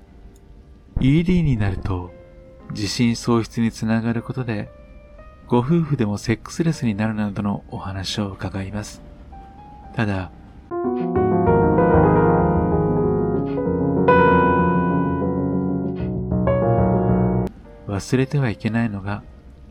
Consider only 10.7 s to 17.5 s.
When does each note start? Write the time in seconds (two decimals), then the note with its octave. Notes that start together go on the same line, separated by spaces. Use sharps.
10.71 F4
10.84 B3 F#4
11.00 F3
11.16 G#2 F#4
11.31 F3
11.46 G#1 A#4
11.63 G#2
11.78 F3 B4
11.90 G#1 A#4
12.03 G#4
12.09 F3
12.16 A#4
12.25 F3
12.41 G#1
12.56 G#1
12.72 G#1 G#4
12.88 B3
12.96 G#4
13.03 G#1 F#4
13.19 F3
13.34 C#3 G#4
13.50 C#3
13.57 B4
13.65 F2 A#4
13.80 C#3
13.96 F#3 A#4
14.08 F2 B4
14.19 A#4
14.28 F2
14.43 F2
14.59 F2
14.74 F2
14.90 C#3
15.06 F2
15.21 F#3 B4
15.37 C#3
15.53 F#3
15.69 C#3
15.84 F#3
16.00 B1
16.16 B1
16.31 B1
16.47 B1 C#5
16.62 A#2
16.78 B1
16.94 F#3
17.09 B1